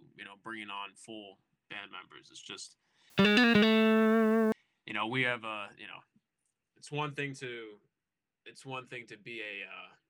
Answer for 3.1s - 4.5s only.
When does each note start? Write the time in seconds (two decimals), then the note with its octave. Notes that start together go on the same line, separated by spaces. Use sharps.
3.19 G3
3.25 G#3
3.37 B3
3.44 A#3
3.55 G#3
3.62 A3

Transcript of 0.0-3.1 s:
you know bringing on full band members. It's just